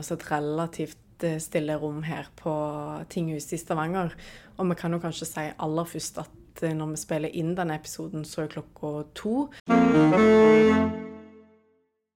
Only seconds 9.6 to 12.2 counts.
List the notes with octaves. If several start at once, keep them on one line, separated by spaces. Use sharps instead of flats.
F2 A#3
D#3
F#3
F2 A3
D#3
F2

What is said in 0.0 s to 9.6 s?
oss et relativt eh, stille rom her på tinghuset i Stavanger. Og vi kan jo kanskje si aller først at eh, når vi spiller inn denne episoden, så er klokka to.